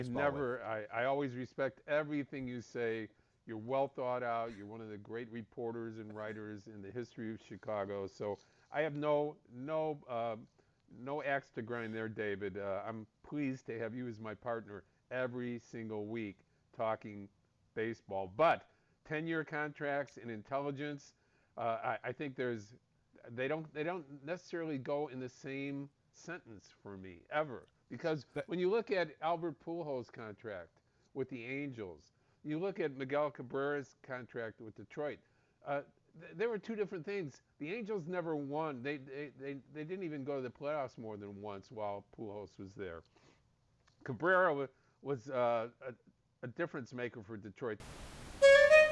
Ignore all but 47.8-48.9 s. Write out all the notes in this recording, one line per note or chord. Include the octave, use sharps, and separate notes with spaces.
C#5
D5
D#5